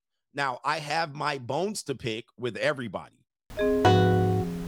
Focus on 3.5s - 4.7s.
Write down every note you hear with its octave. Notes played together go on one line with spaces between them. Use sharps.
C4 G#4 D#5
G#2 F3 F#4 B4